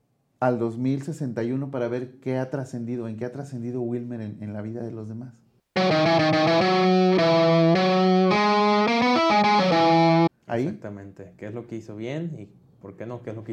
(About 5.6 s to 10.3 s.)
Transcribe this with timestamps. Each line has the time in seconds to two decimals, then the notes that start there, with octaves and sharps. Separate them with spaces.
5.77 F#3
5.91 D#3
6.06 E3
6.19 D#3
6.33 D#3
6.47 E3
6.61 F#3
7.18 E3
7.75 F#3
8.31 G#3
8.88 A#3
9.02 B3
9.16 E4
9.30 G#3
9.44 G#3
9.59 F#3
9.72 E3